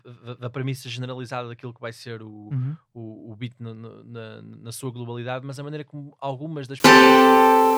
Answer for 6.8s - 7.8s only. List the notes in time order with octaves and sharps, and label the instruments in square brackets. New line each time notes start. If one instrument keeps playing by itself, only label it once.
[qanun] C4 B4 G5 [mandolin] G4 A4 A5